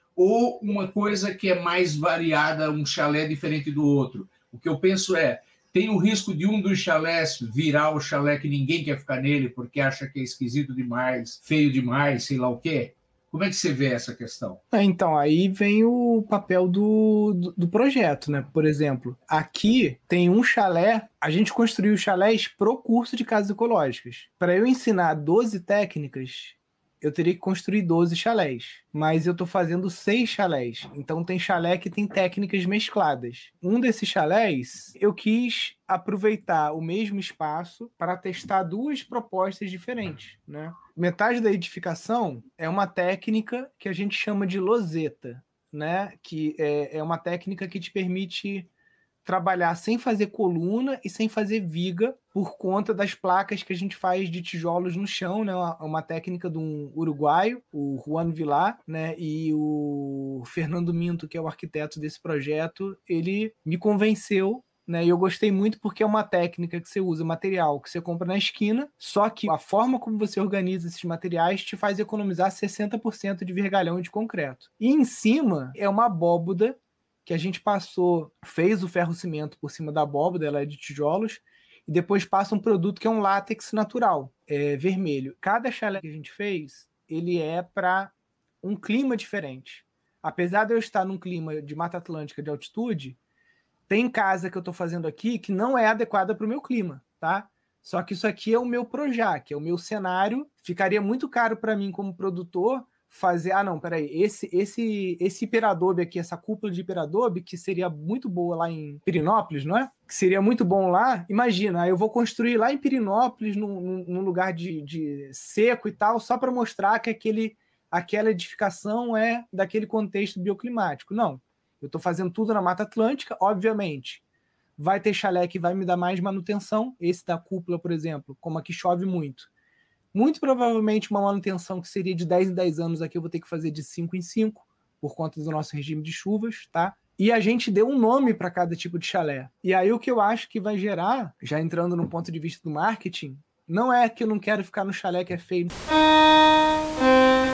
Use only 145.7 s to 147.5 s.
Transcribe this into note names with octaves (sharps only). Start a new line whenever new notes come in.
D#4
C4